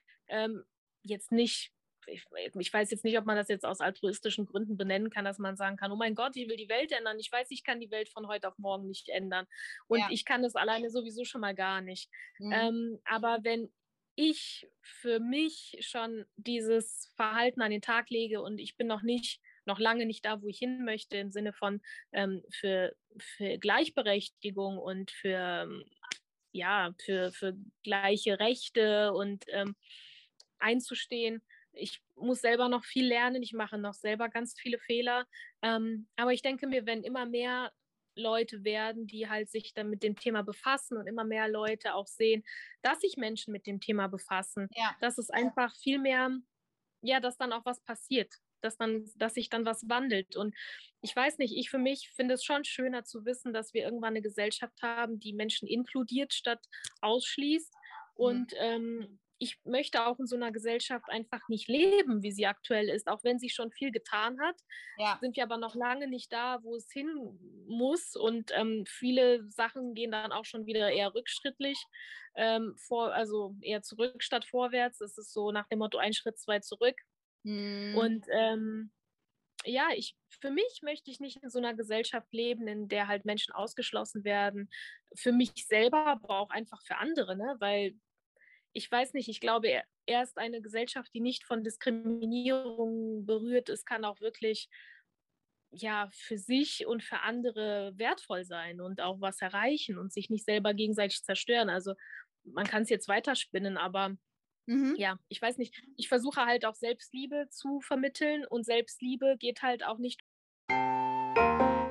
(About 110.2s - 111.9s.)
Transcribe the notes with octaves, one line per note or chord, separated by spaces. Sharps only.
C3 G5 A5 C7
D#2 A#4 F5 C6 D#7
C4 A#5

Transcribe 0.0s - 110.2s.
ähm, jetzt nicht ich, ich, weiß jetzt nicht, ob man das jetzt aus altruistischen Gründen benennen kann, dass man sagen kann, oh mein Gott, ich will die Welt ändern. Ich weiß, ich kann die Welt von heute auf morgen nicht ändern. Und ja. ich kann das alleine sowieso schon mal gar nicht. Mhm. Ähm, aber wenn ich für mich schon dieses Verhalten an den Tag lege und ich bin noch nicht, noch lange nicht da, wo ich hin möchte, im Sinne von ähm, für, für Gleichberechtigung und für, ja, für, für gleiche Rechte und ähm, einzustehen, ich muss selber noch viel lernen, ich mache noch selber ganz viele Fehler. Ähm, aber ich denke mir, wenn immer mehr Leute werden, die halt sich dann mit dem Thema befassen und immer mehr Leute auch sehen, dass sich Menschen mit dem Thema befassen, ja. dass es einfach viel mehr, ja, dass dann auch was passiert, dass dann, dass sich dann was wandelt. Und ich weiß nicht, ich für mich finde es schon schöner zu wissen, dass wir irgendwann eine Gesellschaft haben, die Menschen inkludiert statt ausschließt. Mhm. Und ähm, ich möchte auch in so einer Gesellschaft einfach nicht leben, wie sie aktuell ist, auch wenn sie schon viel getan hat. Ja. Sind wir aber noch lange nicht da, wo es hin muss. Und ähm, viele Sachen gehen dann auch schon wieder eher rückschrittlich, ähm, vor, also eher zurück statt vorwärts. Es ist so nach dem Motto ein Schritt, zwei zurück. Mhm. Und ähm, ja, ich, für mich möchte ich nicht in so einer Gesellschaft leben, in der halt Menschen ausgeschlossen werden. Für mich selber, aber auch einfach für andere, ne? weil ich weiß nicht, ich glaube, erst eine Gesellschaft, die nicht von Diskriminierung berührt ist, kann auch wirklich ja für sich und für andere wertvoll sein und auch was erreichen und sich nicht selber gegenseitig zerstören. Also man kann es jetzt weiterspinnen, aber mhm. ja, ich weiß nicht. Ich versuche halt auch Selbstliebe zu vermitteln und Selbstliebe geht halt auch nicht.